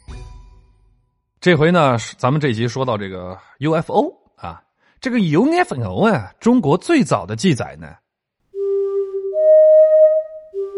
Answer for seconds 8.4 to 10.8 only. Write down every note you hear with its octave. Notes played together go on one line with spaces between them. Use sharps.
G4
D#5
G4